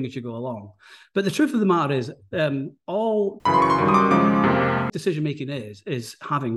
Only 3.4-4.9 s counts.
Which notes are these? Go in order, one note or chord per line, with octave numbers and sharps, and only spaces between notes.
F#2 C#3 E3 B5
C6
C#6
C6
F#2 D#3 G3
D#6
D6
C#3 F3 G#3 D6
F2 C3 F3 A#3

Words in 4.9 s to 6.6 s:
decision making is is having